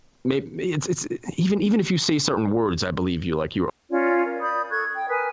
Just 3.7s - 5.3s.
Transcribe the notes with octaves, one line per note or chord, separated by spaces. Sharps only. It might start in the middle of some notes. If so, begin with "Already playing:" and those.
C#4 F4 C#5 D5
A#4
D5 B5 D#6 G6
A4 C#6 F#6 G#6
G5
A#4 B4 G#5 D#6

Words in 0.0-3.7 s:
maybe it's it's even even if you say certain words i believe you like you're